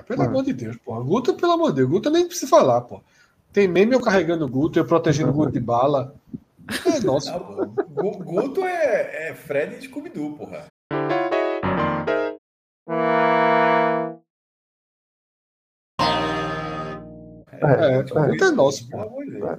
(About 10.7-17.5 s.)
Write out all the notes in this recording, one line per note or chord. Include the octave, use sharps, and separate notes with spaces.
D3 E4 G4 C5
E4 F4 C#5 F#5
E4 F#4 G#4 C#5 D#5 E5
G1 F#2 F#3 D5
F2 D#3 A#3 D5 C6
D#4 G#4 A#4 C5 E5
E3 A#3
A#1 D#2 D#3 C4 F5 A#5 C6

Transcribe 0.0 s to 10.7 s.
Pelo Mano. amor de Deus, porra. Guto, pelo amor de Deus. Guto nem precisa falar, pô. Tem meme eu carregando o Guto, eu protegendo o Guto de bala. É nosso. Guto é, é Fred de Scooby-Doo, porra.